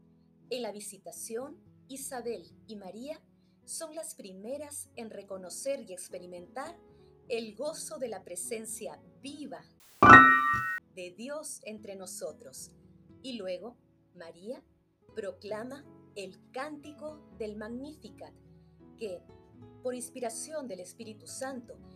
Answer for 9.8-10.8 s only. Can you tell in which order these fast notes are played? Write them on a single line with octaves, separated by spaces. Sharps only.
D6 F#6 E6 A#6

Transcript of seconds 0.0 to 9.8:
En la visitación, Isabel y María son las primeras en reconocer y experimentar el gozo de la presencia viva